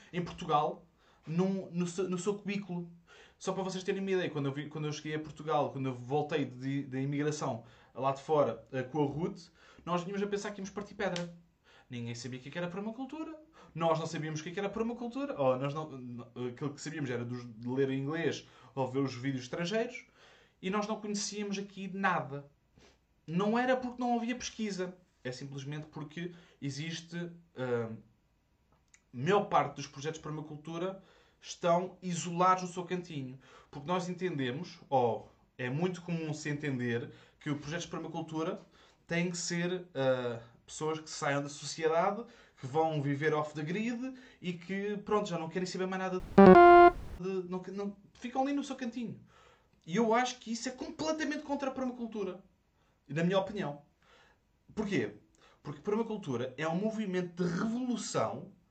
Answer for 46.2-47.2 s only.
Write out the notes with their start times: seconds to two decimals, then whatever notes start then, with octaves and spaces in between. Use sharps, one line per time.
46.38 G3
46.46 F#3
46.55 F4